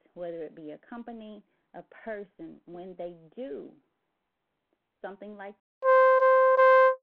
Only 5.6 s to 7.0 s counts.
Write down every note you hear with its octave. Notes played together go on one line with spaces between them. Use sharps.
C5
C5
C5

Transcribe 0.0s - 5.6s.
whether it be a company, a person when they do something like